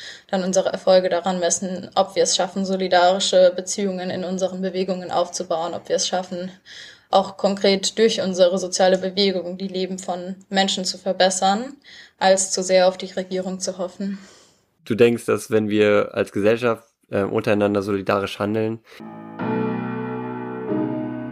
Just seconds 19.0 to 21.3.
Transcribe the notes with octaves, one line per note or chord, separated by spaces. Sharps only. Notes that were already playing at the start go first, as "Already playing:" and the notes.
Already playing: A1 E3
B1 B2 A3
C#2 B2 G#3 D#4